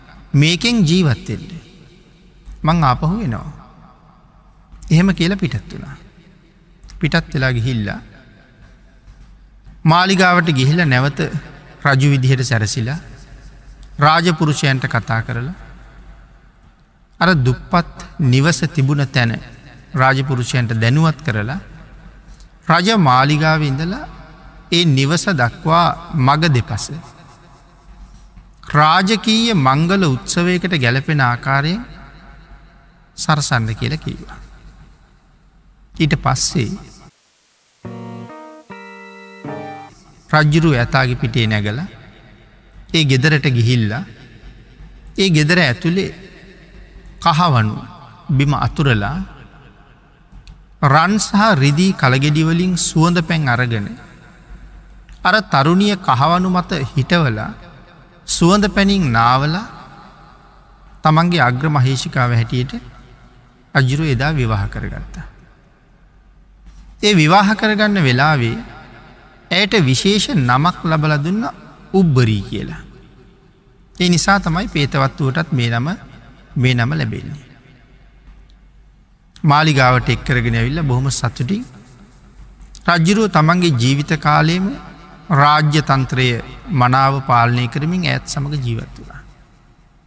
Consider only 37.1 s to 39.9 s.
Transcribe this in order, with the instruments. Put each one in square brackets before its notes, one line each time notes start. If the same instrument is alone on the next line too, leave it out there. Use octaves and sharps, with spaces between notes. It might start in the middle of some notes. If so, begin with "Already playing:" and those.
[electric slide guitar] A#2 F#3 [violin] A#3 B3
[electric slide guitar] D#4
[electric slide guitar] G3 A#4 [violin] E6 B6
[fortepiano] G#2 D3 [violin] G4 G5